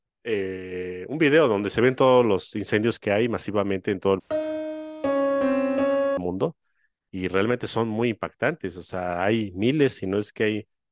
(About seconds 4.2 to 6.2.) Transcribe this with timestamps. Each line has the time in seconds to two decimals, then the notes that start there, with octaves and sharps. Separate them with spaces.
4.31 D#4
5.04 C#4
5.41 C4
5.78 C#4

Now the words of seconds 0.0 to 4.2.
Eh, un video donde se ven todos los incendios que hay masivamente en todo el